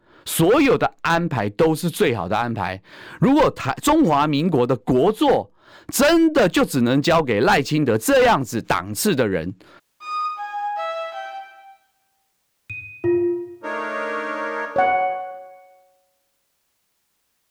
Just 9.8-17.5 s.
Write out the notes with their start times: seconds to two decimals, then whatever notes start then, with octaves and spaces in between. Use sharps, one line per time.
10.02 D#6
10.37 G#5
10.77 E5
11.14 G5
12.70 D#7
13.04 F4
13.63 A3 D4 D#4 A#4 C#5
14.76 C#5 F#5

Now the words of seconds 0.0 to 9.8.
所有的安排都是最好的安排。如果台中华民国的国作真的就只能交给赖清德这样子档次的人，